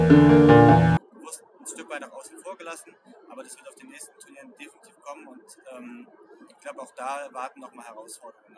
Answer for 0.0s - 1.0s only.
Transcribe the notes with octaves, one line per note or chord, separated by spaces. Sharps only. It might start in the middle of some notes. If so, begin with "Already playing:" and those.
Already playing: E2 A#3
D3
A#3
A#2
E2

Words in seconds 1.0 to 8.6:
bewusst ein Stück weit nach außen vor gelassen. Aber das wird auf den nächsten Turnieren definitiv kommen und ähm, ich glaube auch da warten nochmal Herausforderungen.